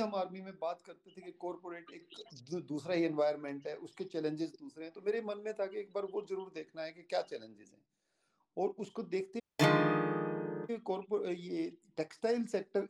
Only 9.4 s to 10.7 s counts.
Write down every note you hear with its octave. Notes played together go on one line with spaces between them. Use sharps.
D3 D#3 F3 G#3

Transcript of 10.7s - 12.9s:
हुए कॉरपोरेट ये टेक्सटाइल सेक्टर